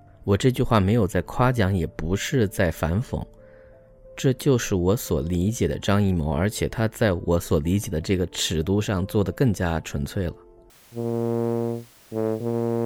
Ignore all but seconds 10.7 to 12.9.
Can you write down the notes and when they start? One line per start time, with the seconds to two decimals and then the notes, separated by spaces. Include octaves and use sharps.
10.94 A#2
12.13 A2
12.42 A#2